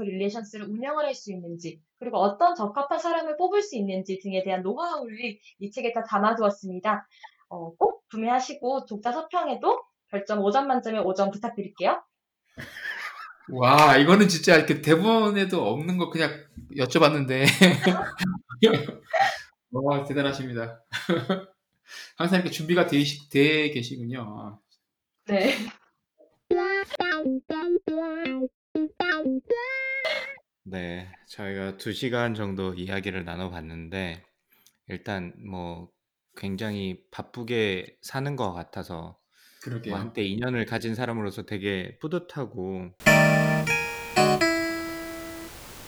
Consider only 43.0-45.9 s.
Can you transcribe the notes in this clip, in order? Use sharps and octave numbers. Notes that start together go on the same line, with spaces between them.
D#3 G3 A3 A#4 D5
A#4 G#5
D3 G#3 F#4
E4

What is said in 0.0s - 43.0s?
relations를 운영을 할수 있는지 그리고 어떤 적합한 사람을 뽑을 수 있는지 등에 대한 노하우를 이 책에 다 담아두었습니다. 어, 꼭 구매하시고 독자 서평에도 별점 5점 만점에 5점 부탁드릴게요. 와, 이거는 진짜 이렇게 대본에도 없는 거 그냥 여쭤봤는데. 와, 대단하십니다. 항상 이렇게 준비가 돼, 계시- 돼 계시군요. 네. 네, 저희가 두 시간 정도 이야기를 나눠봤는데, 일단 뭐 굉장히 바쁘게 사는 것 같아서, 뭐 그러게요. 한때 인연을 가진 사람으로서 되게 뿌듯하고,